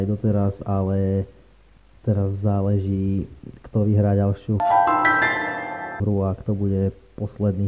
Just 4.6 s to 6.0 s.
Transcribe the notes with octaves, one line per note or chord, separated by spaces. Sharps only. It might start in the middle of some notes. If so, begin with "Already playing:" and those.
Already playing: F5 A5
G5 B5
C6 E6
G6 B6
A6 C7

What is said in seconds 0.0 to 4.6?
aj doteraz, ale teraz záleží, kto vyhrá ďalšiu